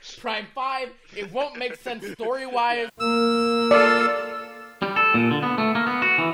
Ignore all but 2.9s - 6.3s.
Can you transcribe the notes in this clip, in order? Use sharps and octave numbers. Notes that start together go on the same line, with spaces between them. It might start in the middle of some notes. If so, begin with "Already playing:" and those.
A#3 E6
F4 A4 D5
G3
A4
A#2
D3
B3
A3
A#3
B3
F#4
E3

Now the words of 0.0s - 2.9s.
Prime 5. It won't make sense story wise.